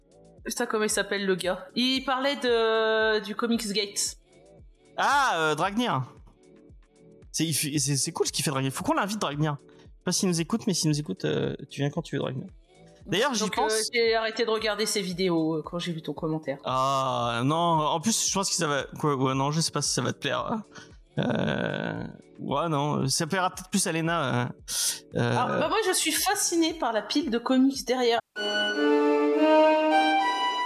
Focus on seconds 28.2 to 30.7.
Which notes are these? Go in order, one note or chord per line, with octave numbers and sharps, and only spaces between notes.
G#3 F#6
D4 A4
D#4
G5
B5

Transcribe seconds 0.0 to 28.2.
Putain, comment il s'appelle le gars? Il parlait de du Comics Gate. Ah, euh, Dragnir. C'est cool ce qu'il fait Dragnir. Faut qu'on l'invite Dragnir. Je sais pas s'il nous écoute, mais s'il nous écoute, euh, tu viens quand tu veux Dragnir. D'ailleurs, j'y pense. euh, j'ai arrêté de regarder ses vidéos euh, quand j'ai vu ton commentaire. Ah non, en plus je pense que ça va. Quoi, ouais, non, je sais pas si ça va te plaire. Euh, ouais, non, ça plaira peut-être plus à Lena. Euh, Alors, bah, moi, je suis fascinée par la pile de comics derrière.